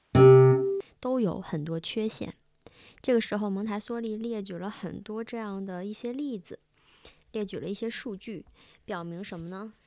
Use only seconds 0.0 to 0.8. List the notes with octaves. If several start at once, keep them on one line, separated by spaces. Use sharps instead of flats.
C3